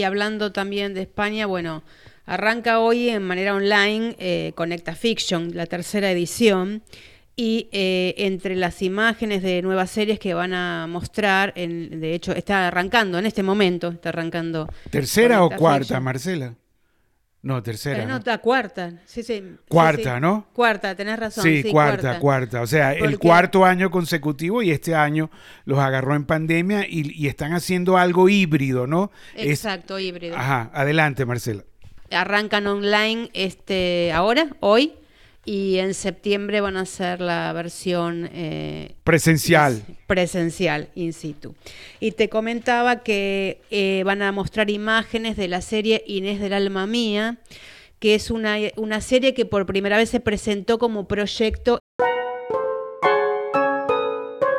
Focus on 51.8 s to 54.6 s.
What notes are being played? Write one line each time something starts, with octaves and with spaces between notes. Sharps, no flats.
B4 F#5 A#5
A4 C5
G#4 C#5 F#5 A5 C6 C#6
C#4 C#5 G#5 E6
A4 B4 D#6
C5 C#5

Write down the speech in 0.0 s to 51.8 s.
hablando también de España, bueno, arranca hoy en manera online eh, Conecta Fiction, la tercera edición y eh, entre las imágenes de nuevas series que van a mostrar, en, de hecho está arrancando en este momento, está arrancando. ¿Tercera o cuarta, Marcela? No, tercera. Eh, no, está cuarta. Sí, sí. Cuarta, ¿no? Cuarta, tenés razón. Sí, cuarta, cuarta, O sea, el cuarto año consecutivo y este año los agarró en pandemia y, están haciendo algo híbrido, ¿no? Exacto, híbrido. Ajá, adelante, Marcela. Arrancan online este ahora, hoy, y en septiembre van a hacer la versión eh, presencial. Presencial, in situ. Y te comentaba que eh, van a mostrar imágenes de la serie Inés del Alma Mía, que es una, una serie que por primera vez se presentó como proyecto